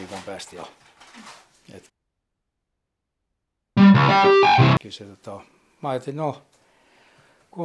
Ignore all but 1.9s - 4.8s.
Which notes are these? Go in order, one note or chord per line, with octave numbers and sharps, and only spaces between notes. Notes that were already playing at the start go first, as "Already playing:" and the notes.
G3
C#2
D5 G5
G4
G5 G#5
C3 E3